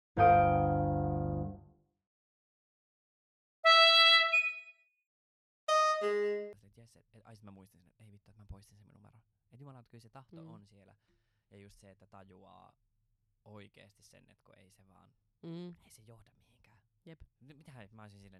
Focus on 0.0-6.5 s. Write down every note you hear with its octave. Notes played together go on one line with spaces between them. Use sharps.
G1 D2 F5 G5 D#6 D7
E5
D#7
D#5
G#3